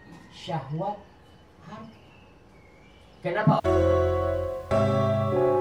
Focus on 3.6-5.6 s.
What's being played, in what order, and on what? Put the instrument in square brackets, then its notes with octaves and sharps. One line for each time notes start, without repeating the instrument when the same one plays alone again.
[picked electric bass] F1 [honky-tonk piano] E4 F#4 C#5
[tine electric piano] C5
[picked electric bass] G#2 [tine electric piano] C3 [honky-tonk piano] G4 C#5 E5
[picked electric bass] D4 [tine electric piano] F#4 C5 G#5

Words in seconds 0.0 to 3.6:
syahwat harta kenapa